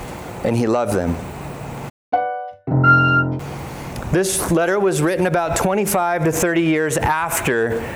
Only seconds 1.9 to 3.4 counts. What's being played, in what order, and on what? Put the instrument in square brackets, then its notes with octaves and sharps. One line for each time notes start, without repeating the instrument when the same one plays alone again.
[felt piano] B4 D5 F#5
F1 C3
[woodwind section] F6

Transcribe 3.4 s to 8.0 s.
This letter was written about 25 to 30 years after